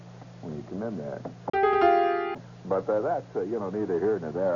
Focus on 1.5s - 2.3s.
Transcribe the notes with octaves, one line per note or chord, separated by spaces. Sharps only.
G4
G#4
G4
F4